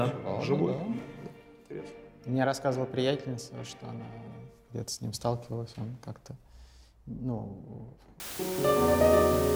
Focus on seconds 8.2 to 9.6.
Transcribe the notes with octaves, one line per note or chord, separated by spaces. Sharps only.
F#3
C#3
D5
E2
D5
E2
D#5
F#3 D5
C#3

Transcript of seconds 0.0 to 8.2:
Да. Живой? Ну, да. Мне рассказывала приятельница, что она где-то с ним сталкивалась, он как-то ну,